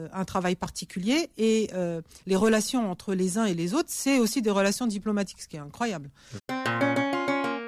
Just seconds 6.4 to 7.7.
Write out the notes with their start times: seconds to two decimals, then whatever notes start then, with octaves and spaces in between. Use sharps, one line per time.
6.49 C4
6.66 A#2
6.81 C#4
6.96 C#4
7.13 F4
7.28 C#4
7.44 A#3